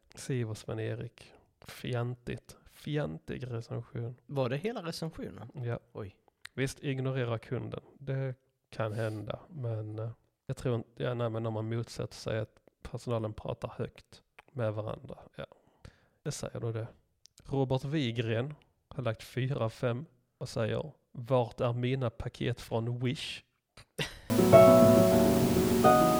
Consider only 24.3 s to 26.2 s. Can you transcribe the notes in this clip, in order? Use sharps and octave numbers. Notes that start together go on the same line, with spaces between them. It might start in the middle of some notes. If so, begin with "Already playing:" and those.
Already playing: A2 B3
F#3
B1 C#5 E5
B3
A2
F#3
D#2
C#3
E1
F#3
D#2
C#3 D#5 F#5
E3